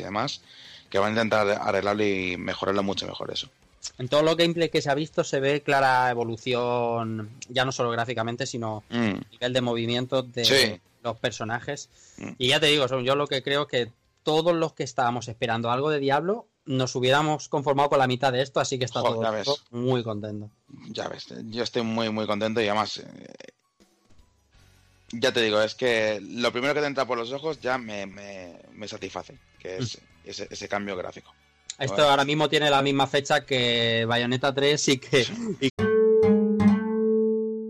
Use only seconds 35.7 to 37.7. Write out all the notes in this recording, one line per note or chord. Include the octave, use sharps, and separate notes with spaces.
A3
G#3
G#3
A3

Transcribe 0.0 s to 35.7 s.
y demás, que van a intentar arreglarlo y mejorarlo mucho mejor eso. En todos los gameplays que se ha visto se ve clara evolución, ya no solo gráficamente, sino Mm, nivel de movimiento de Sí. los personajes. Mm. Y ya te digo, yo lo que creo que todos los que estábamos esperando algo de Diablo nos hubiéramos conformado con la mitad de esto, así que está todo muy contento. ya ves, yo estoy muy muy contento y además... eh, ya te digo, es que lo primero que te entra por los ojos ya me, me, me satisface, que es ese, ese cambio gráfico. Esto ahora mismo tiene la misma fecha que Bayonetta 3 y que, y